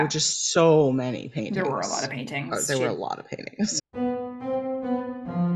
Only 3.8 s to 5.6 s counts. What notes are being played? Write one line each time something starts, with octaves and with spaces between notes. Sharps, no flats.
B3
C4
B3
F3